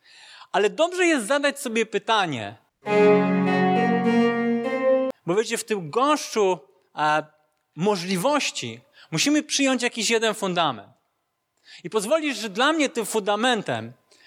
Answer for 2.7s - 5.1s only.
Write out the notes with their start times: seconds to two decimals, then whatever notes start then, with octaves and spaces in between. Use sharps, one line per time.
2.86 C#3 F#3 G#3 G#4
3.46 F#3 F#4
3.75 A#3 A#4
4.04 A#3 A#4
4.64 C4 C5